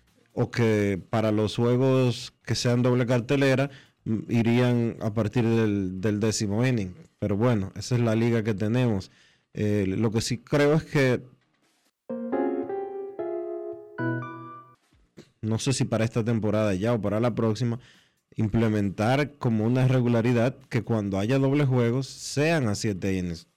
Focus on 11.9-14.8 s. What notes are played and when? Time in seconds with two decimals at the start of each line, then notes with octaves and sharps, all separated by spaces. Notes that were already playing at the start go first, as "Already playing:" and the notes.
12.10 A#3 C5
12.32 C4 C#4 F4 F#4 G#4 C#5
12.69 G4
13.19 F4 G#4 E5
13.98 B2 E4 B5 F#6
14.22 D6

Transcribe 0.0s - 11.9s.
O que para los juegos que sean doble cartelera irían a partir del, décimo inning. Pero bueno, esa es la liga que tenemos. Eh, lo que sí creo es que